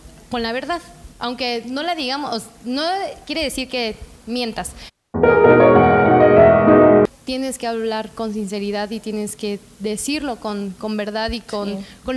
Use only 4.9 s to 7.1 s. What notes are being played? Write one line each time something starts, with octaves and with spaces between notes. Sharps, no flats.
E2
A#4
G#4
B2 G#3 D#4 A#4
C#5
E2 F#5
F#5
B2 G#3 D#4 F#5
D#5
E2 E5
B2 G#3 D#4